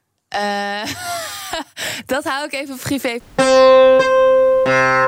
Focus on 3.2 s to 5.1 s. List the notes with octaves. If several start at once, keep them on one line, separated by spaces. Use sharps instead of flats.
C4
C5
C3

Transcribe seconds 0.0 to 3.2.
Eh, dat hou ik even privé.